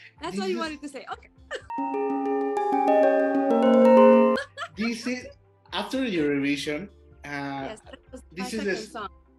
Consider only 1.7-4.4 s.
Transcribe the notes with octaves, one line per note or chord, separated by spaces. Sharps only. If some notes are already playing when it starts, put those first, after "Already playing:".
Already playing: A#5
C#4
G#4
C#4
G#4
G#4
G4 G#5
C#4 G5
C#4 D#5
G4 C#5
C#4
C#4
A#3 A#4
C5
A#3
C5
A#3 A#5
G#4 C6
G#4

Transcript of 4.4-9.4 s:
this is after Eurovision. Uh, yes, this is a song.